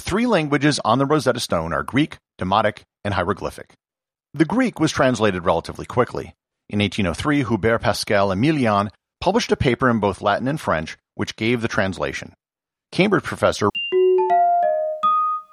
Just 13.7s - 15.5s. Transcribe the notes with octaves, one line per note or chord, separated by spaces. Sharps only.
F7
F#4
A5
F5
D#5
D#6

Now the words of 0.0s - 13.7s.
three languages on the Rosetta Stone are Greek, Demotic, and Hieroglyphic. The Greek was translated relatively quickly. In 1803, Hubert Pascal Ameilhon published a paper in both Latin and French which gave the translation. Cambridge professor